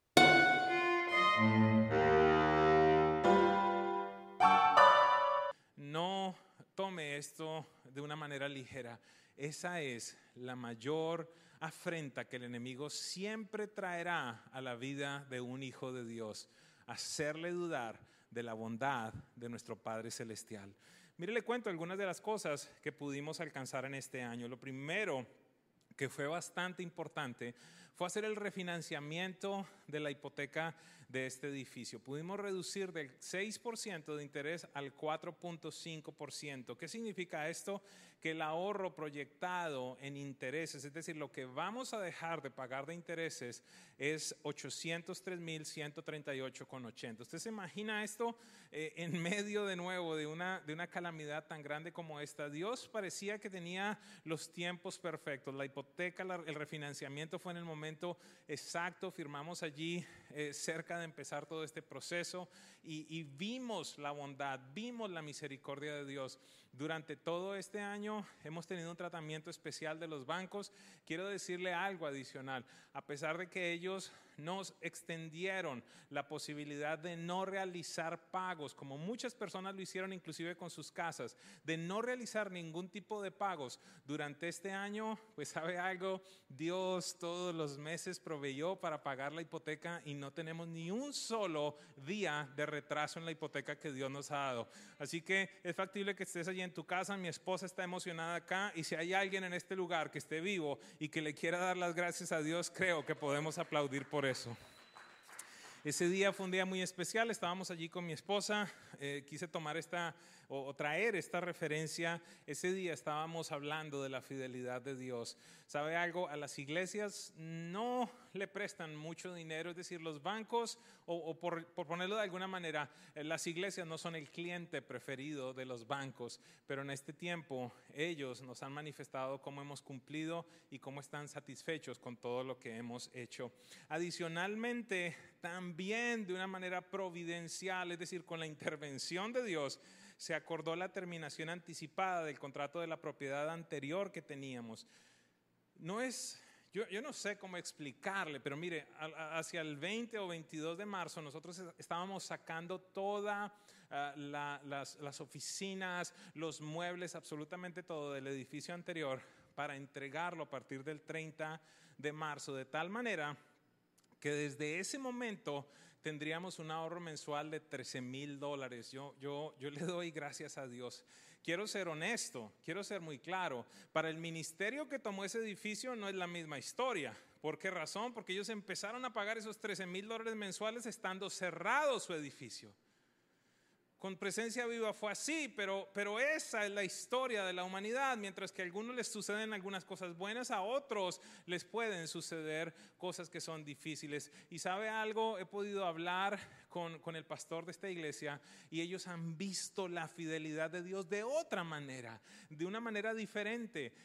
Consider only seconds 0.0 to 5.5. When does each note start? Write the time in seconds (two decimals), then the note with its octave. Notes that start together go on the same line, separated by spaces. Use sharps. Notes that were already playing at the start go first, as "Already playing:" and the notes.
0.17 F#5
0.67 F4
1.08 D#5 C6
1.38 A2
1.89 D#2
3.24 G3 F4 B4
4.40 F#5 G5 A5 C#6 E6
4.77 C#5 D5 B5 D6 F#6 A6